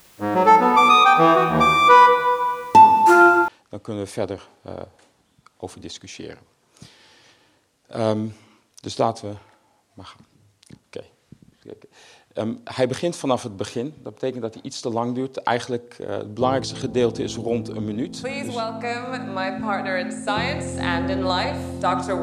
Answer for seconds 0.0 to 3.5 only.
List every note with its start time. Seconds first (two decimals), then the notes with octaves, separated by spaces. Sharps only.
0.20 G#2
0.34 F#3
0.46 A4
0.60 B3
0.76 D6
0.89 D#6
1.05 G5
1.18 E3
1.36 F#4
1.48 D#2
1.60 D6
1.89 B4
2.75 A5
3.07 F4